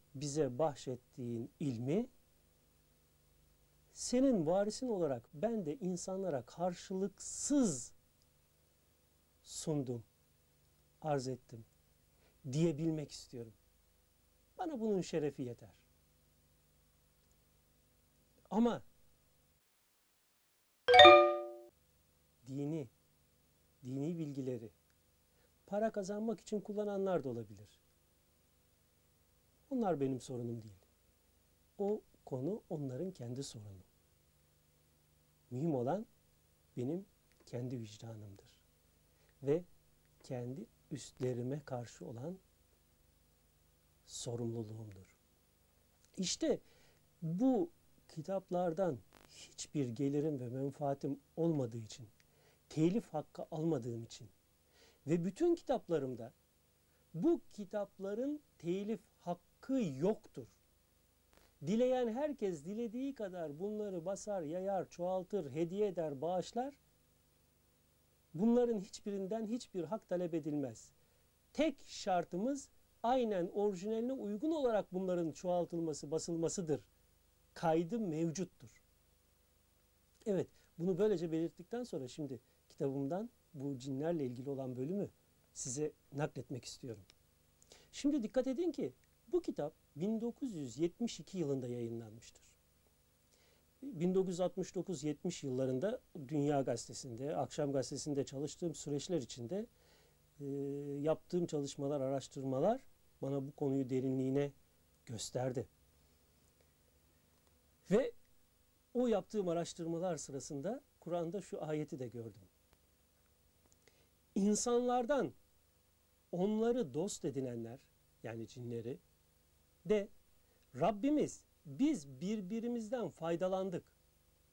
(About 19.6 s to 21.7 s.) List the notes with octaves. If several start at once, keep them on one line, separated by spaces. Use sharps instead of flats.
B4
F#5
D5
F4